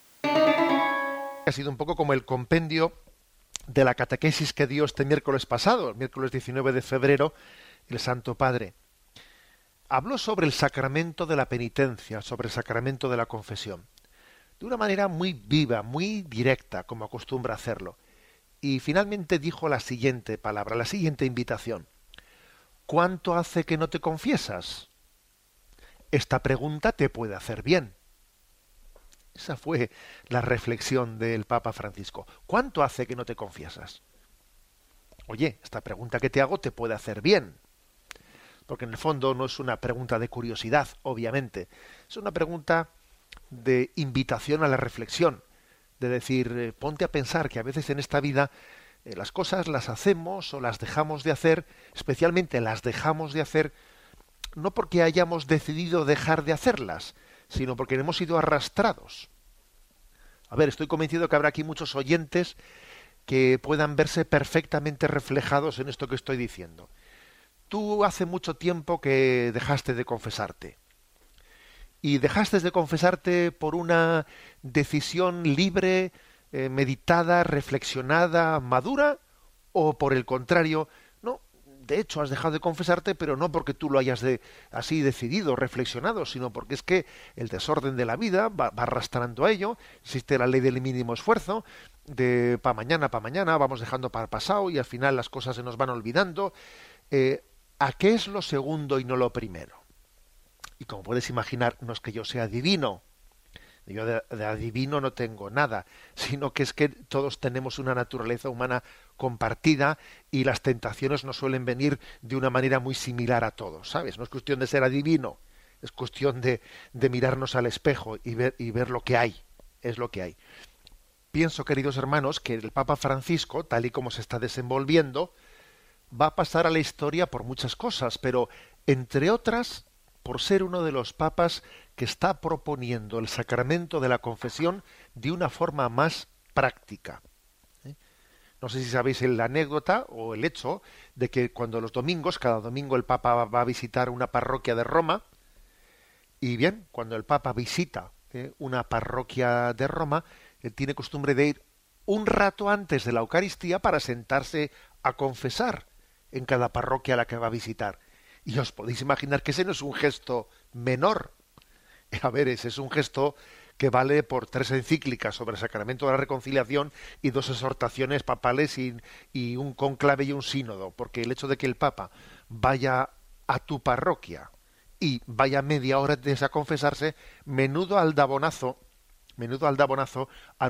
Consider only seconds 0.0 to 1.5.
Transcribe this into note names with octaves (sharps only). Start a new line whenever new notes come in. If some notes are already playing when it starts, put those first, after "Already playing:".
D4
D#4
D4
E4
C#4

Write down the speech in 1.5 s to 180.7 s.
ha sido un poco como el compendio de la catequesis que dio este miércoles pasado, el miércoles 19 de febrero, el Santo Padre. Habló sobre el sacramento de la penitencia, sobre el sacramento de la confesión, de una manera muy viva, muy directa, como acostumbra hacerlo. Y finalmente dijo la siguiente palabra, la siguiente invitación. ¿Cuánto hace que no te confiesas? Esta pregunta te puede hacer bien. Esa fue la reflexión del Papa Francisco. ¿Cuánto hace que no te confiesas? Oye, esta pregunta que te hago te puede hacer bien. Porque en el fondo no es una pregunta de curiosidad, obviamente. Es una pregunta de invitación a la reflexión. De decir, eh, ponte a pensar que a veces en esta vida las cosas las hacemos o las dejamos de hacer, especialmente las dejamos de hacer, no porque hayamos decidido dejar de hacerlas, sino porque hemos sido arrastrados. A ver, estoy convencido que habrá aquí muchos oyentes que puedan verse perfectamente reflejados en esto que estoy diciendo. Tú hace mucho tiempo que dejaste de confesarte. Y dejaste de confesarte por una decisión libre, eh, meditada, reflexionada, madura, o por el contrario, no, de hecho has dejado de confesarte, pero no porque tú lo hayas así decidido, reflexionado, sino porque es que el desorden de la vida va, arrastrando a ello, existe la ley del mínimo esfuerzo, de pa mañana, pa mañana, vamos dejando para pasado y al final las cosas se nos van olvidando. Eh, ¿A qué es lo segundo y no lo primero? Y como puedes imaginar, no es que yo sea divino, yo de, adivino no tengo nada, sino que es que todos tenemos una naturaleza humana compartida y las tentaciones nos suelen venir de una manera muy similar a todos, ¿sabes? No es cuestión de ser adivino, es cuestión de, de mirarnos al espejo y ver, y ver lo que hay, es lo que hay. Pienso, queridos hermanos, que el Papa Francisco, tal y como se está desenvolviendo, va a pasar a la historia por muchas cosas, pero entre otras por ser uno de los papas que está proponiendo el sacramento de la confesión de una forma más práctica. ¿eh? No sé si sabéis la anécdota o el hecho de que cuando los domingos, cada domingo el Papa va a visitar una parroquia de Roma, y bien, cuando el Papa visita ¿eh? una parroquia de Roma, él tiene costumbre de ir un rato antes de la Eucaristía para sentarse a confesar en cada parroquia a la que va a visitar. Y os podéis imaginar que ese no es un gesto menor. A ver, ese es un gesto que vale por tres encíclicas sobre el sacramento de la reconciliación y dos exhortaciones papales y, un conclave y un sínodo, porque el hecho de que el Papa vaya a tu parroquia y vaya media hora antes a confesarse, menudo aldabonazo, menudo aldabonazo a